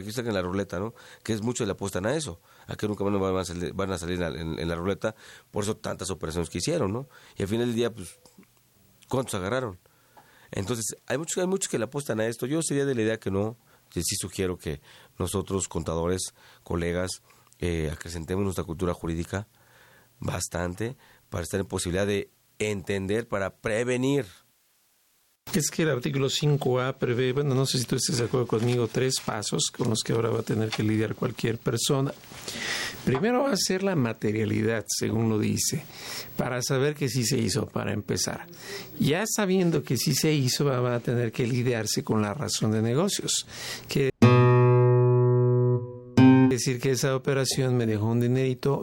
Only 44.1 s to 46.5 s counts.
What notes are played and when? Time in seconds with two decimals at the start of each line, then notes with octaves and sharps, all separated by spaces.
44.22 B2
46.17 C3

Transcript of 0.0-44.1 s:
que saquen la ruleta, ¿no? Que es mucho le apuestan a eso, a que nunca van a salir, van a salir en, la ruleta, por eso tantas operaciones que hicieron, ¿no? Y al final del día, pues, ¿cuántos agarraron? Entonces, hay muchos, hay muchos que le apuestan a esto. Yo sería de la idea que no. Sí sugiero que nosotros, contadores, colegas, eh, acrecentemos nuestra cultura jurídica bastante para estar en posibilidad de entender, para prevenir. Es que el artículo 5A prevé, bueno, no sé si tú estés de acuerdo conmigo, tres pasos con los que ahora va a tener que lidiar cualquier persona. Primero va a ser la materialidad, según lo dice, para saber que sí se hizo, para empezar. Ya sabiendo que sí se hizo, va a tener que lidiarse con la razón de negocios. Quiere